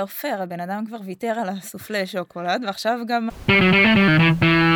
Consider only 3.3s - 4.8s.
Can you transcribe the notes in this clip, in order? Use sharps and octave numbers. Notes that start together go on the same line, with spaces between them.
G3
F#3
G3
A3
G3
D#3
E3
E3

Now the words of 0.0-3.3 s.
לא פייר, הבן אדם כבר ויתר על הסופלי שוקולד, ועכשיו גם